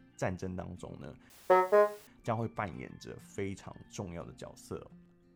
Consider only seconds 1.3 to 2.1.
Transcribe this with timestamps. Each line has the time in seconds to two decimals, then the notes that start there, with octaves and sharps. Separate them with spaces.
1.50 F#3
1.72 G#3